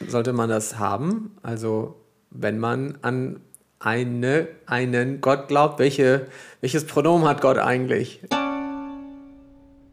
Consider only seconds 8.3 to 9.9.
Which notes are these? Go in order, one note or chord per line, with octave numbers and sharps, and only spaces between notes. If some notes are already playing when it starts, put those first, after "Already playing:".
C#4 D5 F#5 A5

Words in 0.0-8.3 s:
Sollte man das haben? Also wenn man an eine, einen Gott glaubt, welche, welches Pronomen hat Gott eigentlich?